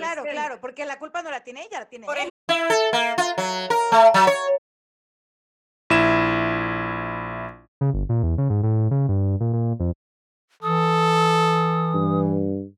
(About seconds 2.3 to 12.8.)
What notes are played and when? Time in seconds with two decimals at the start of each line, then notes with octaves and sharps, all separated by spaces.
2.49 E4
2.70 A4
2.93 A#3
3.18 F4
3.38 F#3
3.70 A#4
3.92 A3
4.14 F#3
4.27 C#5
5.90 A#1 E4 E7
7.81 C#3
7.94 G1
8.09 A#2
8.23 E2
8.38 C#3
8.50 G#2
8.63 A2
8.91 C#3
9.09 G2
9.40 A#2
9.53 A#2
9.80 F2
10.63 E3 A4 D#6
11.94 G2